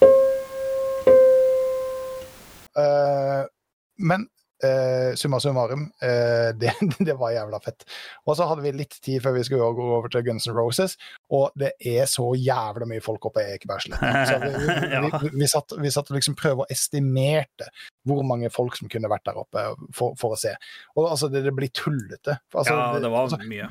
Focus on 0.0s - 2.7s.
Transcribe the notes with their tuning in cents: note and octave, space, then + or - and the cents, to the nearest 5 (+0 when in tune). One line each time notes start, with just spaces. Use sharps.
C5 +35
C5 -10